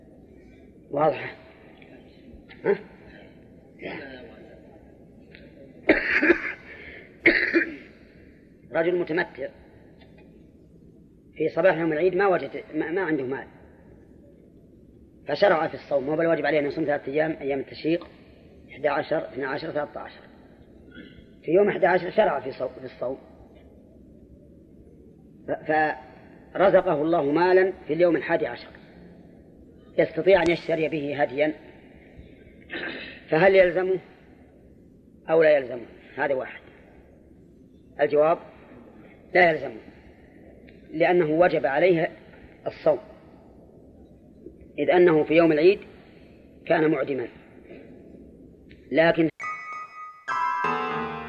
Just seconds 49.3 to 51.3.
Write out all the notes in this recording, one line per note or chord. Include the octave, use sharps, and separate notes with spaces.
D#6 B6 C#7
D#6
B5 C6 D6 E6 G6 G#6
E2 A4 C6 D#6 E7
D#2